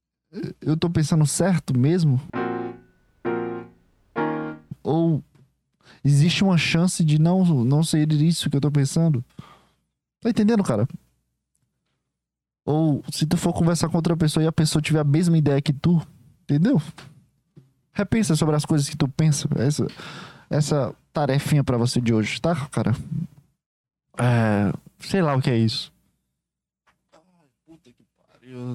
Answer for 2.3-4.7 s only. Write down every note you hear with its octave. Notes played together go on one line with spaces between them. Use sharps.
A#2 F3 C4 F#4 A#4
A#2 F3 C4 F#4 A#4
D#3 A#3 C#4 F4 A#4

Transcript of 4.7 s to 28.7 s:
Ou existe uma chance de não, não ser isso que eu tô pensando? Tá entendendo, cara? Ou se tu for conversar com outra pessoa e a pessoa tiver a mesma ideia que tu, entendeu? Repensa sobre as coisas que tu pensa. Essa, essa tarefinha pra você de hoje, tá, cara? É, sei lá o que é isso. Ai, puta que pariu.